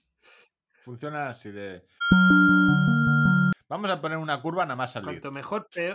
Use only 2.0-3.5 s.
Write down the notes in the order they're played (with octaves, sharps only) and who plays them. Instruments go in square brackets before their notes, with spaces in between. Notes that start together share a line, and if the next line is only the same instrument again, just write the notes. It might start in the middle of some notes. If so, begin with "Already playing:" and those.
Already playing: [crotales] F6
[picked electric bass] F#3
D4
F#3
D3
A#3
D3
F#3